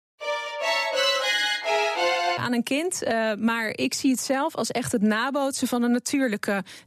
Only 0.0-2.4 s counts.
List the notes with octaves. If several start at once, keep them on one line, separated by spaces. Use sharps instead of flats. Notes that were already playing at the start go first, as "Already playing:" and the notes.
A#4 D5
C#5 E5 A5 A#5 C#6
C5 C#5 E6 F#6 B6
G#5 F#6 G#6 A#6 C7
G#4 A#4 E5 G#5
F4 C5 F5 F#5 A5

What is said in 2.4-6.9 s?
aan een kind. maar ik zie het zelf als echt het nabootsen van een natuurlijke